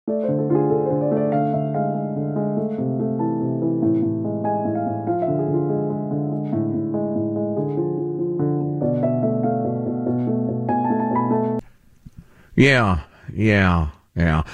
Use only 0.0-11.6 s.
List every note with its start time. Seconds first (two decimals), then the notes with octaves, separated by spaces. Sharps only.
0.07 A3 D5
0.23 C5
0.28 D3
0.39 A4
0.50 D3 F4
0.55 G#4
0.70 D3 A4
0.86 D3 C5
1.01 D5
1.11 A3
1.17 D5
1.32 D3 F5
1.53 D3 E5
1.74 G#3 F5
1.94 G#3
2.16 D3
2.36 G#3
2.57 A3
2.78 C3
3.00 A3
3.19 E3 A5
3.40 C3
3.62 E3
3.82 A2
4.02 A2
4.24 G#3
4.44 G#3 G#5
4.65 A2
4.75 F5
4.87 A2
5.07 F3 F5
5.22 E5
5.28 D3
5.39 G#4
5.48 D3
5.54 F4
5.69 G#3 G#4
5.90 G#3
6.11 D3
6.31 G#3
6.53 A2
6.74 A2
6.94 G#3
7.15 A2
7.36 G#3
7.56 D3 G#4
7.77 F3
7.98 F3
8.19 F3
8.39 D3
8.61 D3
8.81 B2 D5
9.03 B2 E5
9.22 A3 E5
9.43 A3 F5
9.64 B2
9.86 B2
10.06 B2
10.27 A3
10.48 B2
10.68 B2 G#5
10.84 A5
10.90 A3
11.00 A5
11.11 B2 B5
11.31 A3 A5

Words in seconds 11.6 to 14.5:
Yeah, yeah, yeah.